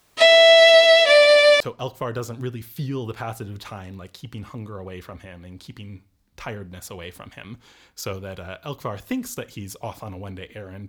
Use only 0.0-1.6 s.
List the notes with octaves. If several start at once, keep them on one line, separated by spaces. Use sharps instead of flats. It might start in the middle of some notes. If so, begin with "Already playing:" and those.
E5
D5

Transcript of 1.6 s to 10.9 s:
so Elcmar doesn't really feel the passage of time, like keeping hunger away from him and keeping tiredness away from him, so that uh, Elcmar thinks that he's off on a one day errand,